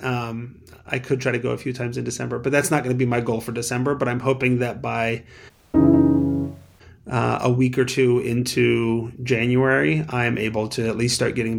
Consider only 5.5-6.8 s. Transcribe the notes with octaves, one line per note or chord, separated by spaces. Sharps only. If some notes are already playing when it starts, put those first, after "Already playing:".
F#2 C#3 E3 D#4
E4
D#4